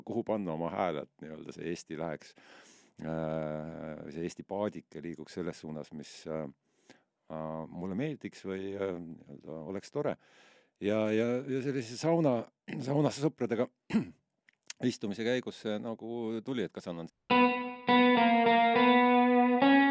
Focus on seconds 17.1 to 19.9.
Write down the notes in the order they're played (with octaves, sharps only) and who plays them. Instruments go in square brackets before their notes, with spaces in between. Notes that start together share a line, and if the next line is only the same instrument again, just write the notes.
[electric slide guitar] B3
B3
A#3
A#3
B3
C#4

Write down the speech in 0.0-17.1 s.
kuhu panna oma hääl, et nii-öelda see Eesti läheks, äh, see Eesti paadike liiguks selles suunas, mis äh, mulle meeldiks või nii-öelda oleks tore. ja, ja, ja sellise sauna, saunas sõpradega istumise käigus see nagu tuli, et kas annan